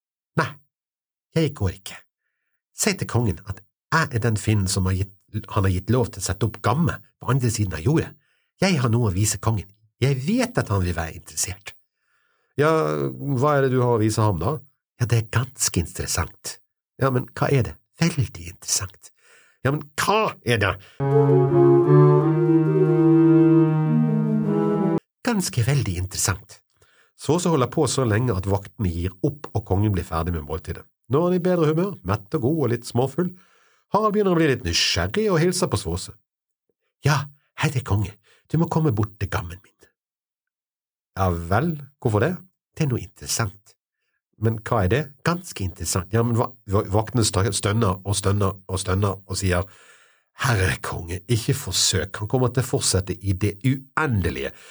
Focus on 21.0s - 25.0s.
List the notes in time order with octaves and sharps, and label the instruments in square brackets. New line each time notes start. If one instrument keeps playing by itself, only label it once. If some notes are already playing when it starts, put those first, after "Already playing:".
Already playing: [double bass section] C#3
[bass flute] A4
F#4
[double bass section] C#3 [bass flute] F4
[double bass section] D3 [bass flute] F#4
[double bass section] D#3 [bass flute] E4
[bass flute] F4
E4
G4
F#4
F4
E4
D#4
A#3
A3
A3
[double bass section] E3 [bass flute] G#3
[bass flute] G3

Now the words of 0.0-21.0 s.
Nei, jeg går ikke. Si til kongen at jeg er den finnen som har gitt, han har gitt lov til å sette opp gamme på andre siden av jordet. Jeg har noe å vise kongen. Jeg vet at han vil være interessert. Ja, hva er det du har å vise ham, da? Ja, det er ganske interessant. Ja, men hva er det? Veldig interessant. Ja, men hva er det?